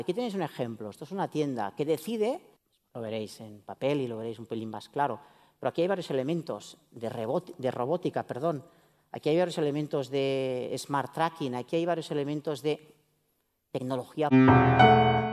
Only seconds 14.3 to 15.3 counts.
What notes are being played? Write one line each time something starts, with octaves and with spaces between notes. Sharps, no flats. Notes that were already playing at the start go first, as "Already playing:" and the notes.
Already playing: C3
E1
A3 F#5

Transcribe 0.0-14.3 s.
Aquí tenéis un ejemplo. Esto es una tienda que decide, lo veréis en papel y lo veréis un pelín más claro, pero aquí hay varios elementos de, robótica, perdón. Aquí hay varios elementos de smart tracking, aquí hay varios elementos de tecnología